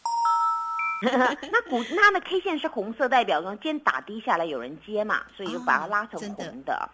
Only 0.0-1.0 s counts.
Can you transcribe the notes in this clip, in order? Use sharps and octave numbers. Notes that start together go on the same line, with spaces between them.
A#5
E6
D7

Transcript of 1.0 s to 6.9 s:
那股那的 K 线是红色，代表说今天打低下来有人接嘛，所以就把它拉成红的。